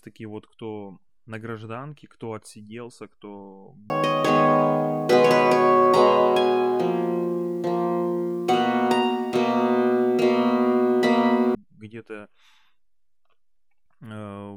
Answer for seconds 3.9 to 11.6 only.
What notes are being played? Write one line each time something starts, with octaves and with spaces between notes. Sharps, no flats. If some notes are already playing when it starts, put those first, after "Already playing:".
Already playing: D#3 G#3 B3 C#5
D#5
D#3 G#3 B3 C#5
B2 G#3 B3 B4
C#5
B4
C#5
B2 G#3 B3 A#5
G#5
F3 A#3
F3 A#3
B2 A#3 F#5
A#5
B2 A#3
B2 A#3
B2 A#3 B5